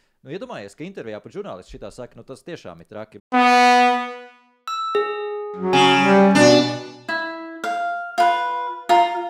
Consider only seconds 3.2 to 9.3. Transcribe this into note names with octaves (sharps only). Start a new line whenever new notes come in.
B3
E6
G#4
F#3
C#3 G#5
G3
B2 D4
E4
F5
F4 B4
F4 A#5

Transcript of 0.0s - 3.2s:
Nu, iedomājieties, ka intervijā par žurnālistu šitā saka, nu, tas tiešām ir traki.